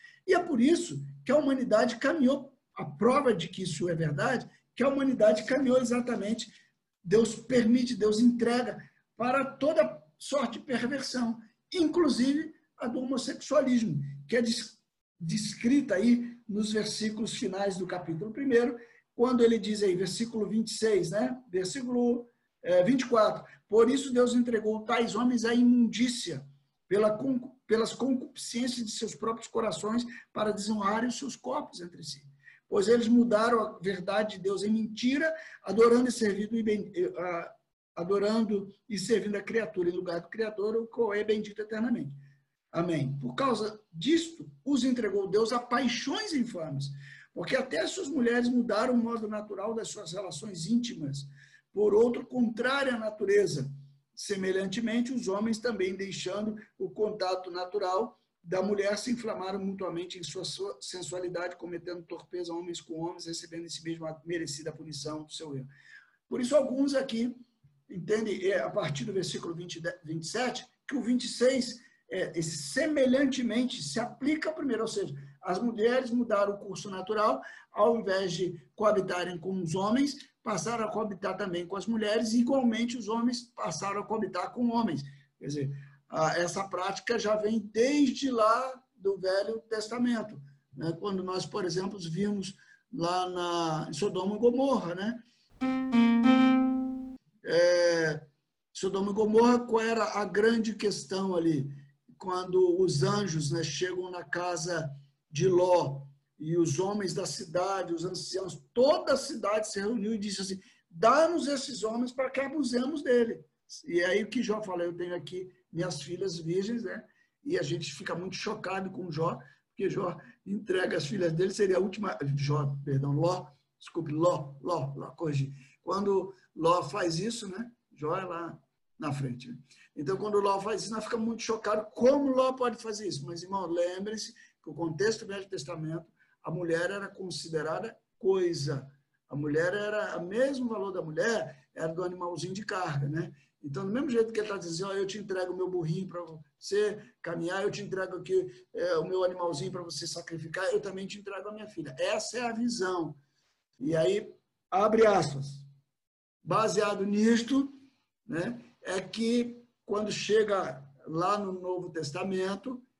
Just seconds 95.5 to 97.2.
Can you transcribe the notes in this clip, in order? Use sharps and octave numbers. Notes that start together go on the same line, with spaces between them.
C4
A#3
C4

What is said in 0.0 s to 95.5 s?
E é por isso que a humanidade caminhou, a prova de que isso é verdade, que a humanidade caminhou exatamente, Deus permite, Deus entrega para toda sorte de perversão inclusive a do homossexualismo, que é descrita aí nos versículos finais do capítulo 1, quando ele diz aí, versículo 26, né? Versículo é, 24. Por isso Deus entregou tais homens à imundícia, pela, pelas concupiscências de seus próprios corações, para desonrarem os seus corpos entre si. Pois eles mudaram a verdade de Deus em mentira, adorando e servindo adorando e servindo a criatura em lugar do Criador, o qual é bendito eternamente. Amém. Por causa disto, os entregou Deus a paixões infames, porque até suas mulheres mudaram o modo natural das suas relações íntimas, por outro, contrário à natureza. Semelhantemente, os homens também, deixando o contato natural da mulher, se inflamaram mutuamente em sua sensualidade, cometendo torpeza homens com homens, recebendo em si mesmo a merecida punição do seu erro. Por isso, alguns aqui entende, é, a partir do versículo 20, 27, que o 26, é, semelhantemente, se aplica primeiro, ou seja, as mulheres mudaram o curso natural, ao invés de coabitarem com os homens, passaram a coabitar também com as mulheres, igualmente os homens passaram a coabitar com homens. Quer dizer, essa prática já vem desde lá do Velho Testamento, né? quando nós, por exemplo, vimos lá na, em Sodoma e Gomorra, né?